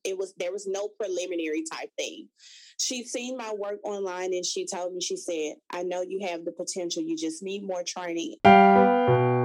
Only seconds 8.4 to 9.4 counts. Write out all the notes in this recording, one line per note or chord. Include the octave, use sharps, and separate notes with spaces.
G3 F5 G5
B3
B2